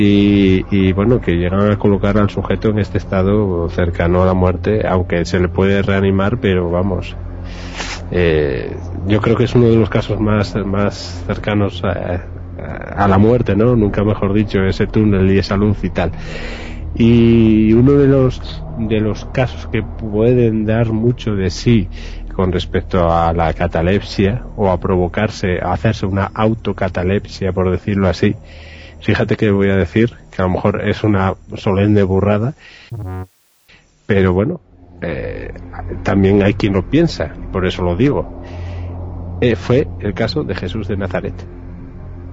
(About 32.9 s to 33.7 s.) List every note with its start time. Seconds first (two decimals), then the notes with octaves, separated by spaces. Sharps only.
32.92 A#2
32.97 G#2
33.02 F#2